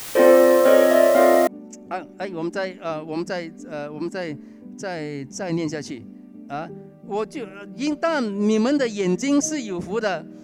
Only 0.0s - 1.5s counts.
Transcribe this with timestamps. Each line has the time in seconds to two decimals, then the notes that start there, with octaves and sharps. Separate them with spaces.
0.15 C4 F4 A4 C5 D5
0.65 C4 F4 A4 C#5 D#5
0.90 D5 E5
1.15 C4 F4 A4 D#5 F5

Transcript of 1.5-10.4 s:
啊，哎，我们再呃，我们再呃，我们再再再念下去啊，我就应当你们的眼睛是有福的，